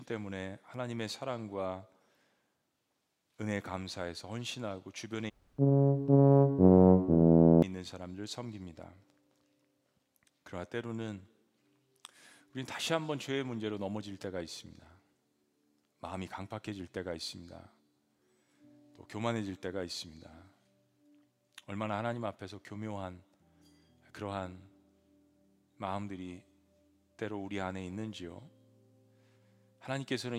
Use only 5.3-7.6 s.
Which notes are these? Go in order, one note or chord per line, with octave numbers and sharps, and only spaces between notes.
C#3
C#3
F#2
E2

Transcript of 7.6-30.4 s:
있는 사람들 섬깁니다. 그러나 때로는 우리는 다시 한번 죄의 문제로 넘어질 때가 있습니다. 마음이 강팍해질 때가 있습니다. 또 교만해질 때가 있습니다. 얼마나 하나님 앞에서 교묘한 그러한 마음들이 때로 우리 안에 있는지요. 하나님께서는